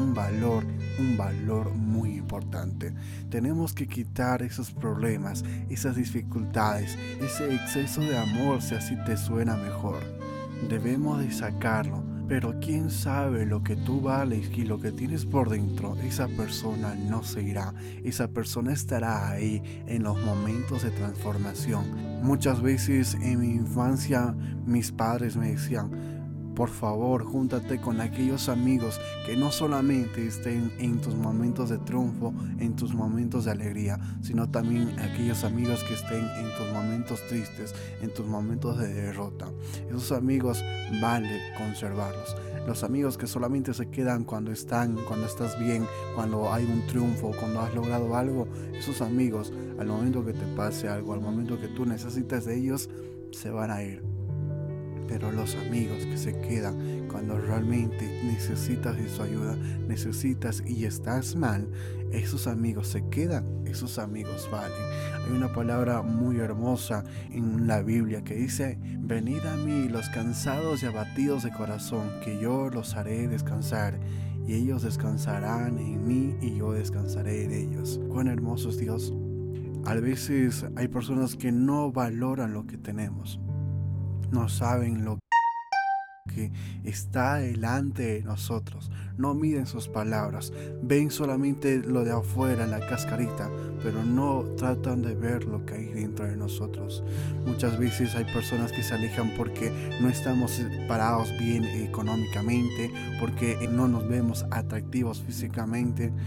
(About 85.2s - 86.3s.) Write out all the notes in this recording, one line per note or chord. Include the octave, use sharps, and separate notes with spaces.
A#5
G5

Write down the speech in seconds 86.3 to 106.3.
que está delante de nosotros, no miden sus palabras, ven solamente lo de afuera, la cascarita, pero no tratan de ver lo que hay dentro de nosotros. Muchas veces hay personas que se alejan porque no estamos parados bien económicamente, porque no nos vemos atractivos físicamente,